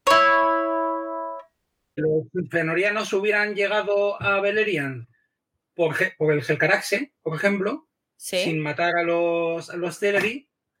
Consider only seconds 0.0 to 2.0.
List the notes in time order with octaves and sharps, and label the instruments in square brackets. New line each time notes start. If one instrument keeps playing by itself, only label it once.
[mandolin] E4 C#5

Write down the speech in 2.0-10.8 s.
los fenorianos hubieran llegado a Beleriand por, por el Helcaraxe, por ejemplo, Sí. sin matar a los, a los Teleri,